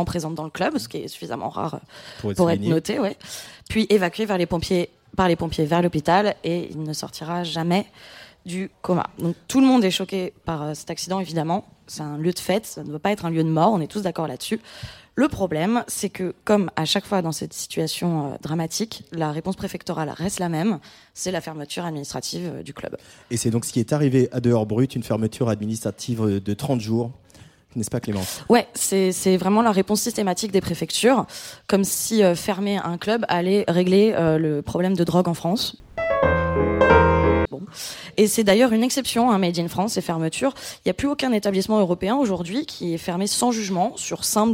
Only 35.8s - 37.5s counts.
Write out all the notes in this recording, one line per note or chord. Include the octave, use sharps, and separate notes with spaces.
E5
C#5
E2 C5
E3 G#3
C5
E2 A#4
E3 G#3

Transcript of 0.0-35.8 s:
présente dans le club, ce qui est suffisamment rare Pour être pour être noté, ouais. Puis évacué vers les pompiers, par les pompiers vers l'hôpital et il ne sortira jamais du coma. Donc tout le monde est choqué par euh, cet accident, évidemment. C'est un lieu de fête, ça ne doit pas être un lieu de mort, on est tous d'accord là-dessus. Le problème, c'est que, comme à chaque fois dans cette situation euh, dramatique, la réponse préfectorale reste la même, c'est la fermeture administrative euh, du club. Et c'est donc ce qui est arrivé à Dehors Brut, une fermeture administrative de 30 jours. N'est-ce pas Clémence? Ouais, c'est vraiment la réponse systématique des préfectures, comme si euh, fermer un club allait régler euh, le problème de drogue en France.